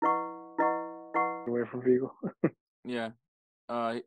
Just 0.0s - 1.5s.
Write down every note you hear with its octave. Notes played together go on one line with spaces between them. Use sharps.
E4 B4 D#5 F#5 C#6
E4 B4 D#5 F#5 C#6
E4 B4 D#5 F#5 C#6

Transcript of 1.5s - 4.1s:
away from Figo. yeah. Uh,